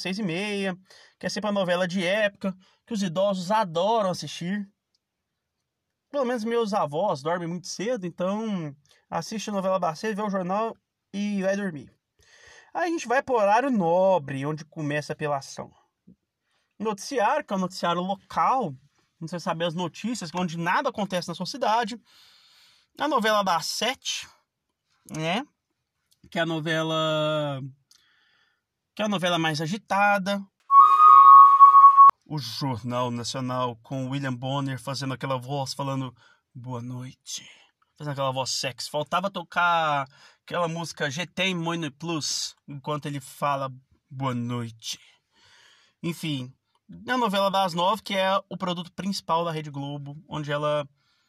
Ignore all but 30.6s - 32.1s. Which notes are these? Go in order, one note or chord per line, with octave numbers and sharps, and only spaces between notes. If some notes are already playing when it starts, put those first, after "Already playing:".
C#6
D#6
C#6